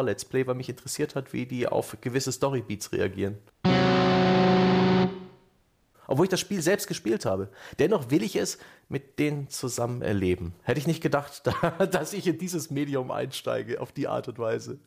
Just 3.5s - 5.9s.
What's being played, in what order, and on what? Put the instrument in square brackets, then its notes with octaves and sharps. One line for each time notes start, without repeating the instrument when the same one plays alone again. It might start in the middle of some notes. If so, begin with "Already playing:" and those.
[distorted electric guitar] C3 F#3